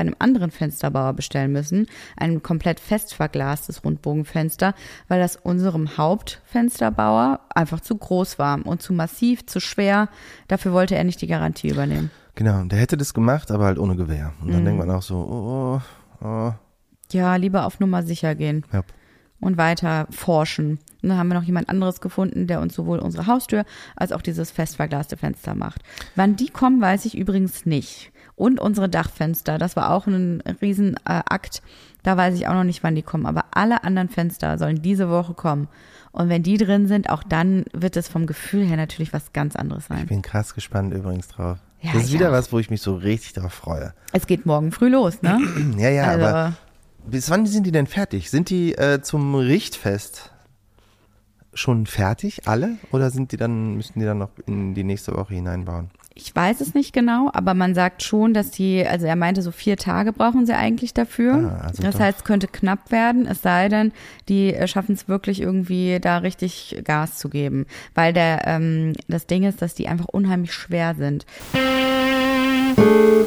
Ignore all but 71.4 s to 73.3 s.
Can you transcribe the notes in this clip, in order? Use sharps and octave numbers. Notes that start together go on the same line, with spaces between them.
C4
A3 D4 G#4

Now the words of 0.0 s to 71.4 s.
einem anderen Fensterbauer bestellen müssen, ein komplett fest verglastes Rundbogenfenster, weil das unserem Hauptfensterbauer einfach zu groß war und zu massiv, zu schwer. Dafür wollte er nicht die Garantie übernehmen. Genau, der hätte das gemacht, aber halt ohne Gewehr. Und dann Mhm. denkt man auch so, oh, oh, oh. Ja, lieber auf Nummer sicher gehen. Ja. und weiter forschen. Und dann haben wir noch jemand anderes gefunden, der uns sowohl unsere Haustür als auch dieses fest verglaste Fenster macht. Wann die kommen, weiß ich übrigens nicht. Und unsere Dachfenster, das war auch ein Riesenakt. Da weiß ich auch noch nicht, wann die kommen. Aber alle anderen Fenster sollen diese Woche kommen. Und wenn die drin sind, auch dann wird es vom Gefühl her natürlich was ganz anderes Ich sein. bin krass gespannt übrigens drauf. Ja, das ist ich wieder auch. was, wo ich mich so richtig drauf freue. Es geht morgen früh los, ne? Ja, ja, also, aber bis wann sind die denn fertig? Sind die äh, zum Richtfest schon fertig, alle? Oder sind die dann, müssen die dann noch in die nächste Woche hineinbauen? Ich weiß es nicht genau, aber man sagt schon, dass die, also er meinte, so vier Tage brauchen sie eigentlich dafür. Ah, also das doch. heißt, es könnte knapp werden, es sei denn, die äh, schaffen es wirklich irgendwie da richtig Gas zu geben. Weil der, ähm, das Ding ist, dass die einfach unheimlich schwer sind.